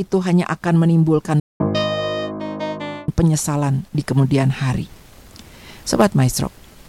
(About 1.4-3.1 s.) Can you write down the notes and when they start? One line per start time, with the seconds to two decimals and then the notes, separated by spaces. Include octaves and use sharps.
1.60 G#1
1.75 D#5
2.41 D#4
2.60 D#4
2.80 D4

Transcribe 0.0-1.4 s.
itu hanya akan menimbulkan